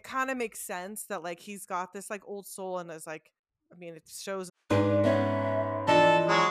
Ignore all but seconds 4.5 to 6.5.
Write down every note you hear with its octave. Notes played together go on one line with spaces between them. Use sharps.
G#2 D4 B4 D5
B3 C#4 E5
E3 F3 D4 A4 D#5
F#3 G#3